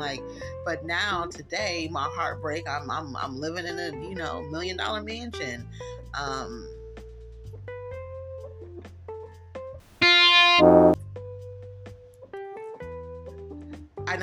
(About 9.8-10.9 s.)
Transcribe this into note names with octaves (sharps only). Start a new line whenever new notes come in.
F4
F2 D#4 F#4